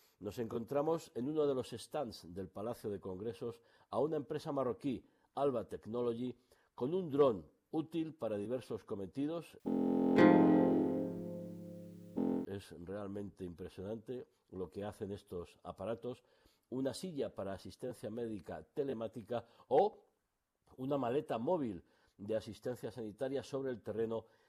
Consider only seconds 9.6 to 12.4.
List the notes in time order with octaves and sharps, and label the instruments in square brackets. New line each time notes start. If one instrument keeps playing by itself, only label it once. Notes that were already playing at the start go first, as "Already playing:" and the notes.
[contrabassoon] F1
[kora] G#2 F3 G#3
[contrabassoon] F1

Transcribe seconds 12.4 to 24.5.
Es realmente impresionante lo que hacen estos aparatos. Una silla para asistencia médica telemática o una maleta móvil de asistencia sanitaria sobre el terreno